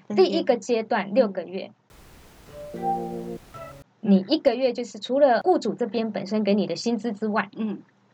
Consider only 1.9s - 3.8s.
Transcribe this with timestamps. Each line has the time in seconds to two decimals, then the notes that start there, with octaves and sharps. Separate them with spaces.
2.46 E2 D3
2.74 G2 F3 A#3 G4
3.54 C#3 C#4 E5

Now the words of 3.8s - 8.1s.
你一个月就是除了雇主这边本身给你的薪资之外，嗯，